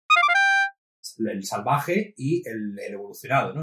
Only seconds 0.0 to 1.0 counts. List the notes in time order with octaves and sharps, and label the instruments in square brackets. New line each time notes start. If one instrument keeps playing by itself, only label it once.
[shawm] D#6
F5
D6
F5
G5